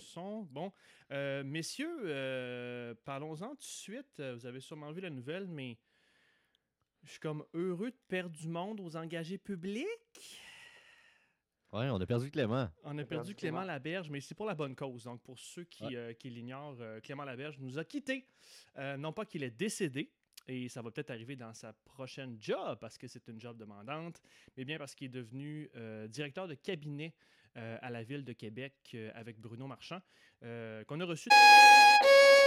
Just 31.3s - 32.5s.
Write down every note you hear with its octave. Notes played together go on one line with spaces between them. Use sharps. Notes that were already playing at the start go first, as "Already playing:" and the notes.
Already playing: G#5
C#5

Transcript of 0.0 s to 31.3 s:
son. Bon, euh, messieurs, euh, parlons-en tout de suite. Vous avez sûrement vu la nouvelle, mais je suis comme heureux de perdre du monde aux engagés publics. Ouais, on a perdu Clément. On a perdu perdu Clément Clément. Laberge, mais c'est pour la bonne cause. Donc, pour ceux qui, euh, qui l'ignorent, euh, Clément Laberge nous a quittés. Euh, non pas qu'il est décédé, et ça va peut-être arriver dans sa prochaine job, parce que c'est une job demandante, mais bien parce qu'il est devenu euh, directeur de cabinet euh, à la ville de Québec euh, avec Bruno Marchand, qu'on a reçu